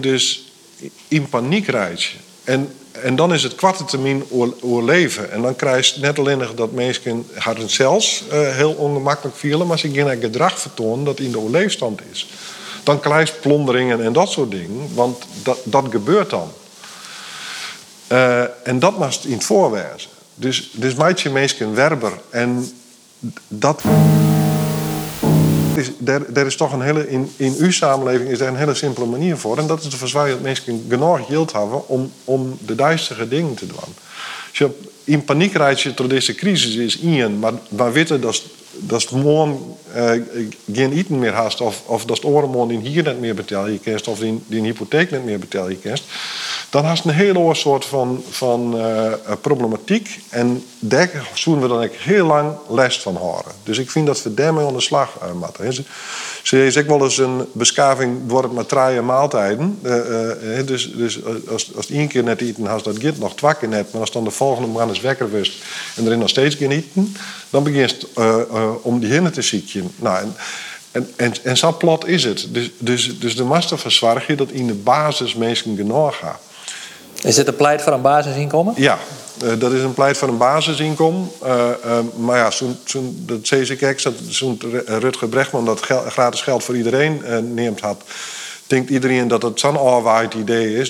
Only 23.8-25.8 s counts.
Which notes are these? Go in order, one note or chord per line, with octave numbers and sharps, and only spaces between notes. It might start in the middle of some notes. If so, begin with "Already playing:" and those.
G#2 D#3 A3
G#1 F#2 D#3 A3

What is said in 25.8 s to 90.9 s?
is, er, is toch een hele, in, in uw samenleving is er een hele simpele manier voor. En dat is verzwaar dat mensen genoeg geld hebben om, om de duistere dingen te doen. Je in paniek rijdt je door deze crisis is in, maar, maar weten dat dat is morgen uh, geen eten meer hast, of, of dat is overmorgen die hier niet meer betalen je kerst, of die, die hypotheek niet meer betalen je kerst, dan hast een hele soort van, van uh, problematiek. En daar zullen we dan ook heel lang les van horen. Dus ik vind dat we daarmee aan de slag moeten. Ze is ook wel eens een beschaving wordt met draaien maaltijden. Uh, uh, dus dus als, als één keer net eten had, dat gaat nog twee keer net. Maar als dan de volgende man is wekker wist en erin nog steeds geen eten, dan begint uh, om die hinnen te zieken. Nou, en, en, en, en zo plat is het. Dus, dus, dus de master verzorg je dat in de basis mensen genoeg gaat. Is dit een pleit voor een basisinkomen? Ja, dat is een pleit voor een basisinkomen. Uh, uh, maar ja, zo, zo, dat CZK, zo'n Rutger Brechtman dat gratis geld voor iedereen neemt had. Denkt iedereen dat het zo'n alwaard idee is